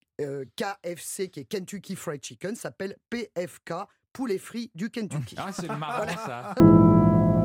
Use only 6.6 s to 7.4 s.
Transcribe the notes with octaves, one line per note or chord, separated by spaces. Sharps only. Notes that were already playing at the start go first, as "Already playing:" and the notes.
Already playing: A#1 G#2 E3 E4